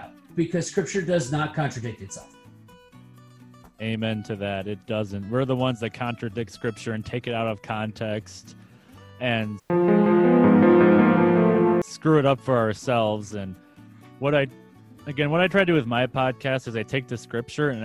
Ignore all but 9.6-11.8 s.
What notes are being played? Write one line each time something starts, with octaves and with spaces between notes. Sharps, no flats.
F3
G#3
F3
B3
G#2
F3
G#2
A#3
F3
A3
F3